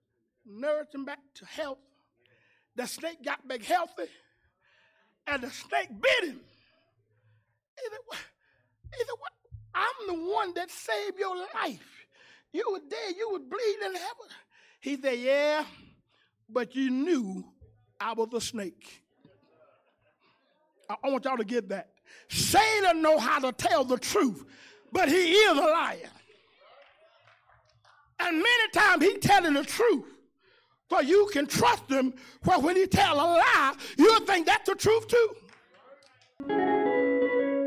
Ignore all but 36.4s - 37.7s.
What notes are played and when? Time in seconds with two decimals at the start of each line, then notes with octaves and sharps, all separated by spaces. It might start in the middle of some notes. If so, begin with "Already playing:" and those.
Already playing: C#4
36.49 E4 G#4
36.58 F#4
36.67 G#4
36.85 C#4 B4
37.22 C#4 B4
37.39 C#5